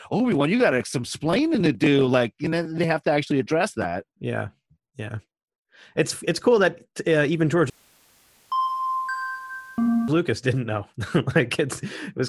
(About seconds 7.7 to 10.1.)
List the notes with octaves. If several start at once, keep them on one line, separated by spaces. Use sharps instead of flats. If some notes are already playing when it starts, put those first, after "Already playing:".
C6
G6
A#3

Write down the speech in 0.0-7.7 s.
Obi Wan, you got some explaining to do. Like you know, they have to actually address that. Yeah, yeah. It's it's cool that uh, even George